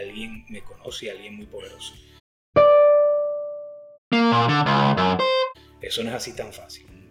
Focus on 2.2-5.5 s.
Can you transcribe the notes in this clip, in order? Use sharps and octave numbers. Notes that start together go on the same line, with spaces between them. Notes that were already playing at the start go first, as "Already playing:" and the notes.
D5
A#3
A#2
D3
C#2
F#2
C5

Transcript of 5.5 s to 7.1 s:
Eso no es así tan fácil.